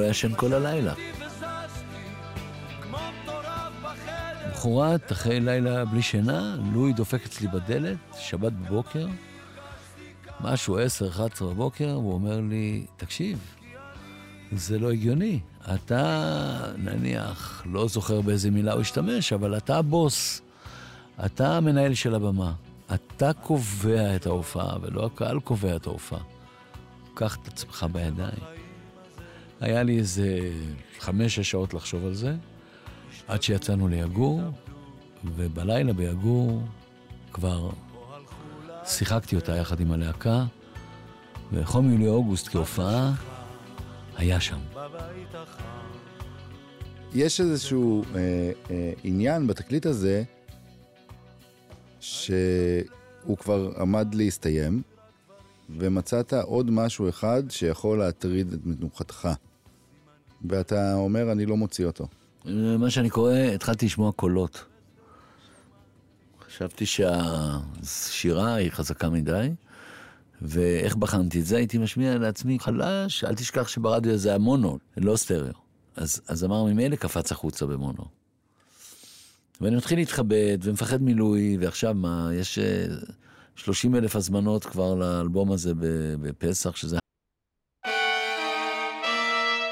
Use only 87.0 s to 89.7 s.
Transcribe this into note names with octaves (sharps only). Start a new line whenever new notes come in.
A3 F#5 G5
D#4
A#3 D5 E5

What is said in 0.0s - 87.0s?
ישן כל הלילה. למחרת, אחרי לילה בלי שינה, לואי דופק אצלי בדלת, שבת בבוקר, משהו 10-11 בבוקר, והוא אומר לי, תקשיב, זה לא הגיוני. אתה, נניח, לא זוכר באיזה מילה הוא השתמש, אבל אתה הבוס. אתה המנהל של הבמה. אתה קובע את ההופעה, ולא הקהל קובע את ההופעה. קח את עצמך בידיים. היה לי איזה חמש-שש שעות לחשוב על זה, עד שיצאנו ליגור, ובלילה ביגור כבר שיחקתי אותה יחד עם הלהקה, וחום יולי-אוגוסט כהופעה היה שם. יש איזשהו אה, אה, עניין בתקליט הזה, שהוא כבר עמד להסתיים, ומצאת עוד משהו אחד שיכול להטריד את מנוחתך. ואתה אומר, אני לא מוציא אותו. מה שאני קורא, התחלתי לשמוע קולות. חשבתי שהשירה היא חזקה מדי, ואיך בחנתי את זה? הייתי משמיע לעצמי חלש, אל תשכח שברדיו זה המונו, לא סטריאו. אז, אז אמר ממילא קפץ החוצה במונו. ואני מתחיל להתכבד ומפחד מילוי, ועכשיו מה, יש 30 אה, אלף הזמנות כבר לאלבום הזה בפסח, שזה